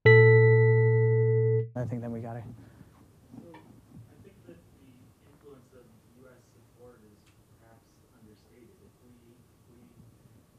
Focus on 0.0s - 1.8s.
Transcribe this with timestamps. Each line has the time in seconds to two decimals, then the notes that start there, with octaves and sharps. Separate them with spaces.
0.05 A#2 A4 B6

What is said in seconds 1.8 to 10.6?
I think then we got to. So I think that the influence of U.S. support is perhaps understated. If we, if we